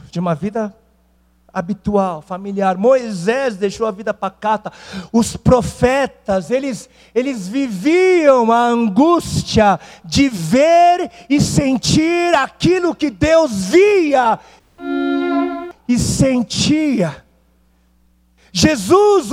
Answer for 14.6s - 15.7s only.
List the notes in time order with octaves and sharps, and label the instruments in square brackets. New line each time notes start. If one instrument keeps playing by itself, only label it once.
[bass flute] C#4 [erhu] F4